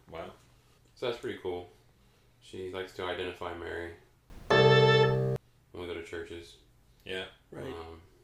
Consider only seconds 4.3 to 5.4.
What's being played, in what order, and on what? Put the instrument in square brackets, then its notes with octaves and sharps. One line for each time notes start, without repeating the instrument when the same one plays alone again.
[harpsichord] C2 [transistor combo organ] A4